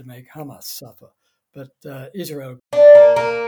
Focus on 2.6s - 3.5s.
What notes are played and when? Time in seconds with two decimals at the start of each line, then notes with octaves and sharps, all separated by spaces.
2.73 D4
2.95 A#3
3.16 A#3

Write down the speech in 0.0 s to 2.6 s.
to make Hamas suffer. But uh, Israel